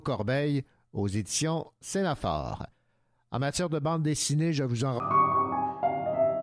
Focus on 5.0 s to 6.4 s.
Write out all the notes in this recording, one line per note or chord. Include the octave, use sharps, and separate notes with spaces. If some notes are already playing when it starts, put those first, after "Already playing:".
Already playing: D6 D#6
C#6
C#6
G#5
F5
D#5
E5